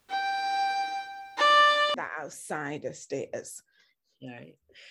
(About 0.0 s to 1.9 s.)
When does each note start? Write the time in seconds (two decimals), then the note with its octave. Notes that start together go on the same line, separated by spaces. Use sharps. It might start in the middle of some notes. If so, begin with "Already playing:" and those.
0.11 G5
1.38 D5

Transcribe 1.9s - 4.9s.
that outsider status? Right.